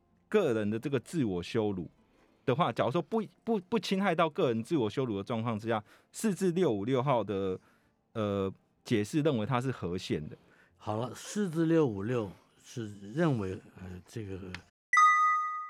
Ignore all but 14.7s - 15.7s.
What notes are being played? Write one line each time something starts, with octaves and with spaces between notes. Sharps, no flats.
D#6 B6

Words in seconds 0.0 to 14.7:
个人的这个自我羞辱。的话，假如说不不不侵害到个人自我羞辱的状况之下，四至六五六号的呃解释认为它是合宪的。好了，四至六五六是认为呃这个